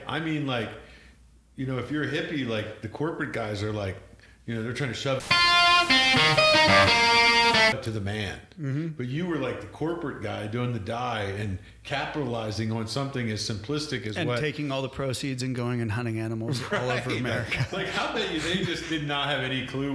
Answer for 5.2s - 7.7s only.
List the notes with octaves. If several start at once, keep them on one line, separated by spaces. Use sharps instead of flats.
F4
C4
D#3
D#5
D#4
G2
A#3
A3